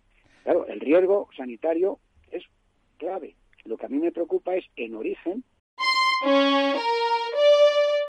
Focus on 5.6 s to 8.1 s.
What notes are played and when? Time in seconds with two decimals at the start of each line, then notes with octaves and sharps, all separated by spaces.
5.81 C6
6.24 C#4
6.78 A#4
7.36 D5